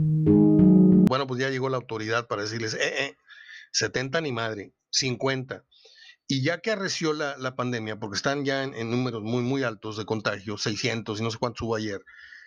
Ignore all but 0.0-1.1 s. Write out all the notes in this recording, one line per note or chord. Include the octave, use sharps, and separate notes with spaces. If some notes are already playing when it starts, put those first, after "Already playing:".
Already playing: D#3
G#3 D#4 G#4
F#3
A3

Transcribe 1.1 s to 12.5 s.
Bueno, pues ya llegó la autoridad para decirles, eh, eh, 70 ni madre, 50. Y ya que arreció la, pandemia, porque están ya en, números muy, muy altos de contagio, 600 y no sé cuánto hubo ayer,